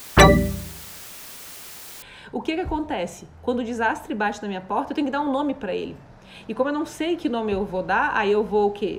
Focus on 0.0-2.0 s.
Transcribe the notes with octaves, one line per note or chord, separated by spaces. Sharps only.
A#1 E2 D#3 G3 D5 B6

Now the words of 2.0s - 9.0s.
O que, que acontece? Quando o desastre bate na minha porta, eu tenho que dar um nome para ele. E como eu não sei que nome eu vou dar, aí eu vou o quê?